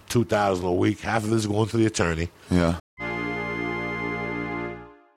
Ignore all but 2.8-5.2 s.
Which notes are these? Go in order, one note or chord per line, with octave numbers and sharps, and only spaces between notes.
A#1 D4 F4 G#4 C6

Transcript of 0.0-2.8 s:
two thousand a week. Half of it is going to the attorney. Yeah.